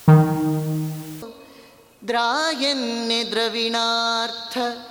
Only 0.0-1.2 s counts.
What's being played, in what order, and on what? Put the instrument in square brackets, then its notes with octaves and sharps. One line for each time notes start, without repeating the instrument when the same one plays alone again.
[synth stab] D#3